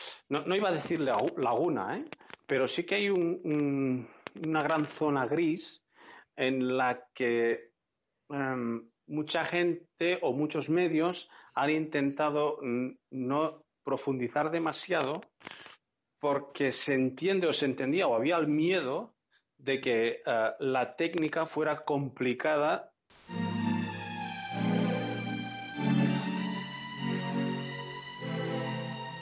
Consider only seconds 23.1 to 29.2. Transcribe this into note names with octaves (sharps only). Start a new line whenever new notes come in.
G#2 F3 A#3 A#5
A5
G#5
G5
A#2 F3 G#3 B3 D4
C#3 F#3 A3 D4 A5
A#5
B5
C#3 F#3 A#3 A#5
A#5
B5
B5
C3 E3 A3 C4 B5
A#5
A#5